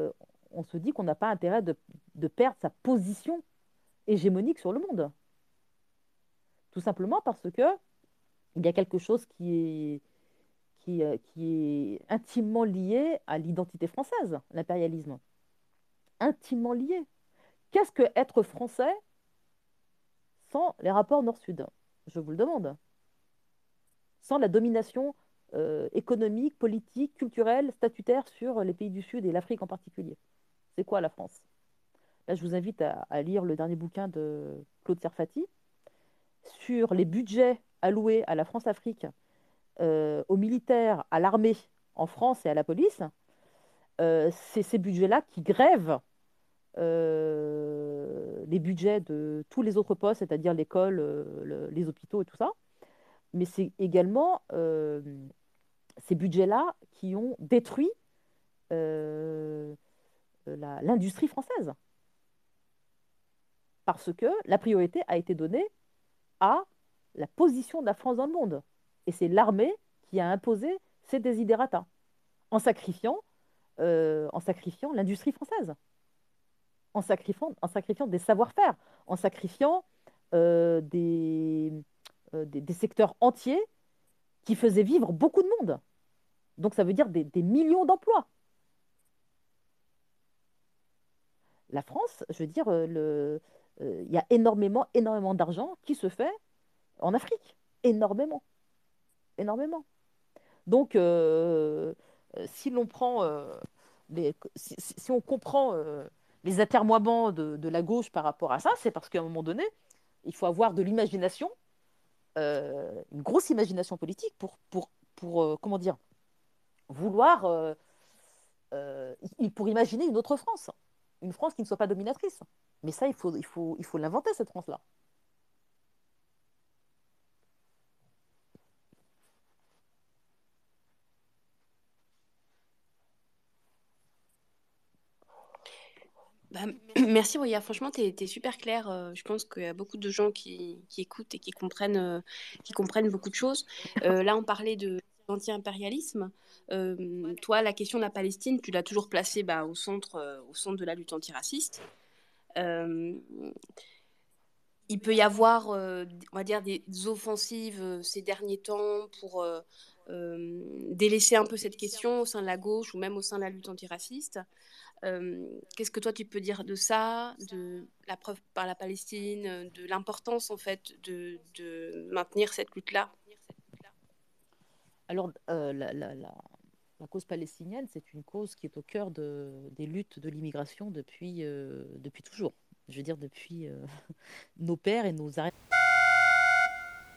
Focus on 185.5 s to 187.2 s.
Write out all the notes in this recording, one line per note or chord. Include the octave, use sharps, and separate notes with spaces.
F5 F#5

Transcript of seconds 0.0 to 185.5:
on se dit qu'on n'a pas intérêt de, perdre sa position hégémonique sur le monde. Tout simplement parce que il y a quelque chose qui est, euh, qui est intimement lié à l'identité française, l'impérialisme. Intimement lié. Qu'est-ce que être français sans les rapports nord-sud? Je vous le demande. Sans la domination euh, économique, politique, culturelle, statutaire sur les pays du Sud et l'Afrique en particulier. C'est quoi la France? Là, je vous invite à, lire le dernier bouquin de Claude Serfati sur les budgets alloués à la France-Afrique, euh, aux militaires, à l'armée en France et à la police. Euh, c'est ces budgets-là qui grèvent les budgets de tous les autres postes, c'est-à-dire l'école, les hôpitaux et tout ça. Mais c'est également ces budgets-là qui ont détruit l'industrie française parce que la priorité a été donnée à la position de la France dans le monde. Et c'est l'armée qui a imposé ses désidératas, en sacrifiant, euh, sacrifiant l'industrie française, en sacrifiant, en sacrifiant des savoir-faire, en sacrifiant euh, euh, des, secteurs entiers qui faisaient vivre beaucoup de monde. Donc ça veut dire des, millions d'emplois. La France, je veux dire, le, euh, il y a énormément, énormément d'argent qui se fait en Afrique. Énormément. Énormément. Donc, euh, euh, si l'on prend si, on comprend les atermoiements de, la gauche par rapport à ça, c'est parce qu'à un moment donné, il faut avoir de l'imagination, une grosse imagination politique pour, pour comment dire, vouloir, pour imaginer une autre France, une France qui ne soit pas dominatrice. Mais ça, il faut l'inventer, cette France-là. Bah, merci Roya, franchement tu es, super clair. Euh, je pense qu'il y a beaucoup de gens qui, qui écoutent et qui comprennent, euh, qui comprennent beaucoup de choses. Euh, là on parlait de anti-impérialisme. toi la question de la Palestine, tu l'as toujours placée bah, au, centre, au centre de la lutte antiraciste. Euh, il peut y avoir, euh, on va dire, des offensives euh, ces derniers temps pour délaisser un peu cette question au sein de la gauche ou même au sein de la lutte antiraciste. Qu'est-ce que toi tu peux dire de ça, de la preuve par la Palestine, de l'importance en fait de, maintenir cette lutte-là? Alors, la, la, la cause palestinienne, c'est une cause qui est au cœur de, des luttes de l'immigration depuis, euh, depuis toujours. Je veux dire, depuis euh, nos pères et nos,